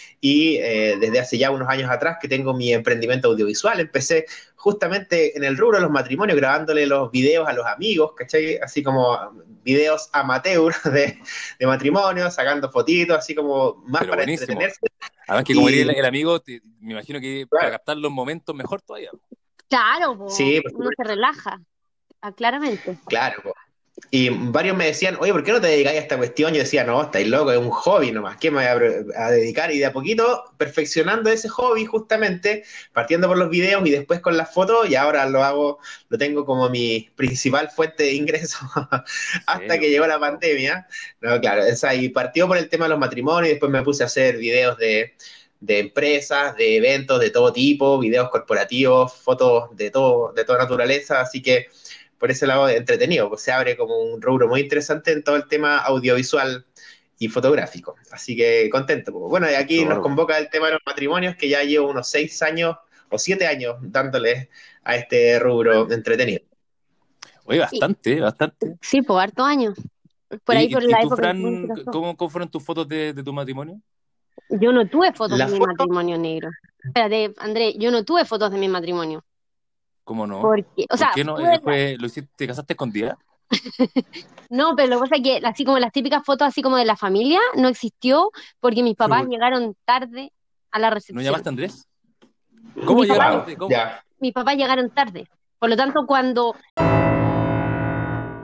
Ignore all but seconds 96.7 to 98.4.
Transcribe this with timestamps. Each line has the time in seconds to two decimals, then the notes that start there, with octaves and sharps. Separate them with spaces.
96.77 D#1 A1 E5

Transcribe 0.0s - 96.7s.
y eh, desde hace ya unos años atrás que tengo mi emprendimiento audiovisual, empecé justamente en el rubro de los matrimonios, grabándole los videos a los amigos, ¿cachai? Así como videos amateur de, de matrimonio, sacando fotitos, así como más para entretenerse. Además que como el, amigo, me imagino que para captar los momentos mejor todavía. Claro, sí, uno se relaja, ah, claramente. Claro, y varios me decían, oye, ¿por qué no te dedicáis a esta cuestión? Yo decía, no, estáis loco, es un hobby nomás, ¿qué me voy a, dedicar? Y de a poquito, perfeccionando ese hobby justamente, partiendo por los videos y después con las fotos, y ahora lo hago, lo tengo como mi principal fuente de ingreso hasta que llegó la pandemia. No, claro, es ahí, partió por el tema de los matrimonios y después me puse a hacer videos de, de empresas, de eventos de todo tipo, videos corporativos, fotos de todo, de toda naturaleza, así que por ese lado entretenido, pues se abre como un rubro muy interesante en todo el tema audiovisual y fotográfico. Así que contento. Pues. Bueno, y aquí nos convoca el tema de los matrimonios, que ya llevo unos seis años o siete años dándole a este rubro entretenido. Oye, bastante, bastante. Sí, por hartos años. Por ahí, por la época. ¿cómo, fueron tus fotos de, tu matrimonio? Yo no tuve fotos de mi matrimonio negro. Espérate, André, yo no tuve fotos de mi matrimonio. ¿Cómo no? Porque, o sea, ¿Por qué no? ¿Lo hiciste, ¿Te casaste escondida? no, pero lo que pasa es que así como las típicas fotos así como de la familia no existió porque mis papás llegaron tarde a la recepción. ¿No llamaste a Andrés? ¿Cómo llegaron? Mis papás llegaron tarde. Por lo tanto, cuando,